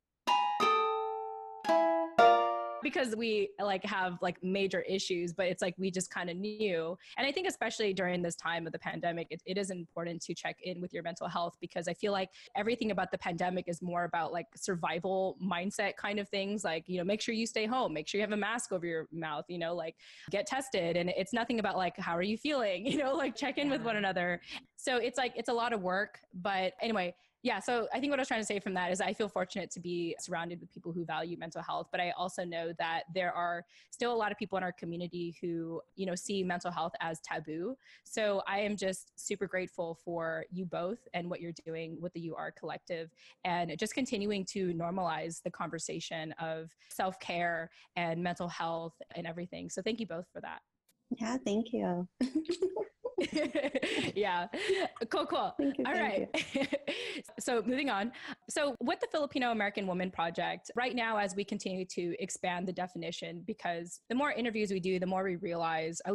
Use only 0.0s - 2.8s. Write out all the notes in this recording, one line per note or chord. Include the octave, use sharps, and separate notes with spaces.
G#5 A#5 B5
A4 G5 D#6
E4 G#5
F4 A#4 D5 F5